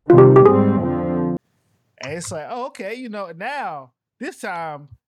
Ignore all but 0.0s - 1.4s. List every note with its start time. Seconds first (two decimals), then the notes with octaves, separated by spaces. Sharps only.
0.09 C3 D#3 G3 F4
0.18 G4
0.36 G4
0.46 G#2 G3 C4 G#4
0.81 F2 D3 F3 C4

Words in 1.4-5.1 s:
and it's like, oh, okay, you know. Now this time,